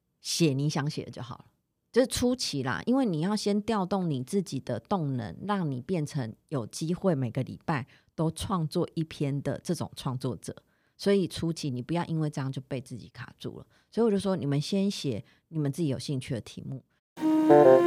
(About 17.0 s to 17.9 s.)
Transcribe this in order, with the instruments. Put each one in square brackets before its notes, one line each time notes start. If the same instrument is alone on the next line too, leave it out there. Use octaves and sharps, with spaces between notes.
[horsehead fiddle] D#4
[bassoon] D3 [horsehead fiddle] F4
[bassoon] C3